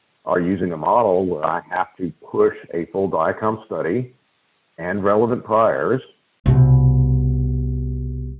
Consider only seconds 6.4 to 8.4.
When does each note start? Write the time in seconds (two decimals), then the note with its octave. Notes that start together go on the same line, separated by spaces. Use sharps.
6.46 C2 B2